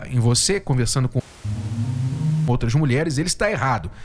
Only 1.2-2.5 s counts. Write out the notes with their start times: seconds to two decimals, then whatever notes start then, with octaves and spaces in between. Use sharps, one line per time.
1.45 G#2
1.55 A#2
1.77 A#2
1.84 C3
2.12 D#3